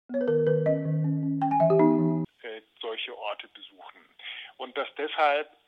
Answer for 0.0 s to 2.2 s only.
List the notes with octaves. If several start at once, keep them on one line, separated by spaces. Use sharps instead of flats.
B3 C#5
B4
D#3 A#4
D#3 B4
C#4 D#5
D#3
C#4
C#4
C#4 G5
G#5
E3 E5
G4
B3 D#4
E3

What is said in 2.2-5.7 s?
äh, solche Orte besuchen. Und dass deshalb